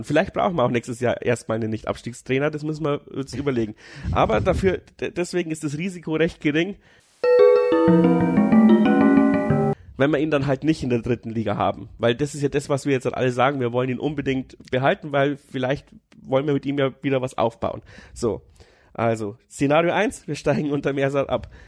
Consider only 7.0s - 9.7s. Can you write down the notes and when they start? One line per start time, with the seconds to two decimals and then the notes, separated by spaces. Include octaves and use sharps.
7.24 B4
7.39 G#4
7.56 B4
7.72 E4
7.88 F3
8.04 C4
8.20 F3
8.37 G#3
8.52 A3
8.69 F4
8.85 C#4
9.01 A3
9.17 A3
9.34 A3
9.50 D3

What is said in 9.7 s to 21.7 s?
wenn wir ihn dann halt nicht in der dritten Liga haben. Weil das ist ja das, was wir jetzt halt alle sagen, wir wollen ihn unbedingt behalten, weil vielleicht wollen wir mit ihm ja wieder was aufbauen. So. Also, Szenario 1, wir steigen unter Mersat ab.